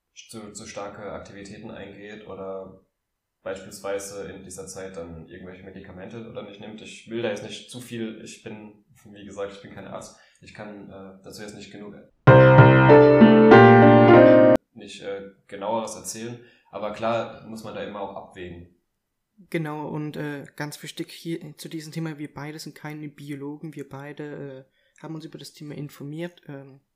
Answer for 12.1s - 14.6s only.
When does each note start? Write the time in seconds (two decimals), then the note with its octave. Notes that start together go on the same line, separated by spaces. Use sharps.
12.27 C2 C5
12.58 C2
12.89 D4 A4
13.21 A3
13.51 A#2 G4
13.82 D4
14.08 F4
14.13 C4 D#4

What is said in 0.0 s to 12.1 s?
zu, zu starke Aktivitäten eingeht oder beispielsweise in dieser Zeit dann irgendwelche Medikamente oder nicht nimmt. Ich will da jetzt nicht zu viel, ich bin, wie gesagt, ich bin kein Arzt, ich kann äh, dazu jetzt nicht genug,